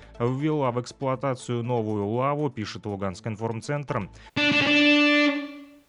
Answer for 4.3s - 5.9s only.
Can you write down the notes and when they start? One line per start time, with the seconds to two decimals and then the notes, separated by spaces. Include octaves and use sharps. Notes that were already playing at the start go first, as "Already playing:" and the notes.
4.37 D4
4.52 D4
4.61 C#4
4.67 D4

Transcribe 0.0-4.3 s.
ввела в эксплуатацию новую лаву, пишет Луганск информцентр.